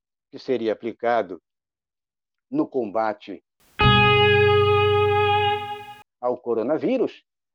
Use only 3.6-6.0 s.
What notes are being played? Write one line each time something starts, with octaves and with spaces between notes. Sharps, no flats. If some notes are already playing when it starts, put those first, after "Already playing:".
G2 B2 G#4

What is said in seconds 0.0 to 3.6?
que seria aplicado no combate